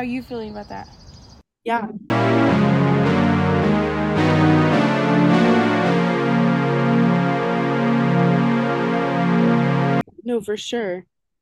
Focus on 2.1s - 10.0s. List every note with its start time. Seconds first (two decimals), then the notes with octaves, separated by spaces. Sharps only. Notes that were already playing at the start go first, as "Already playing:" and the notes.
Already playing: A#2 G3 A#3 C#4 E4
2.47 F#2 C#3 F3 G#3
3.03 F#2 D3 F#3 A#3
3.60 D#2 D#3 G#3
4.15 G2 D#3 F#3 B3 D#4
4.71 C#3 F3 A3 D4
5.28 A2 F3 A#3 D4 F#4
5.84 C#3 F3 A#3